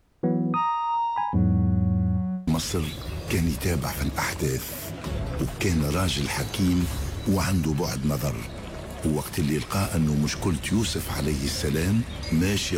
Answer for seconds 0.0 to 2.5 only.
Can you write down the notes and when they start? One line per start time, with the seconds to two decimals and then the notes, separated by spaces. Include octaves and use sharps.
0.23 E3 F#3 B3
0.54 A#5 D#6
1.16 G#5 B5
1.33 E2 G#2 F#3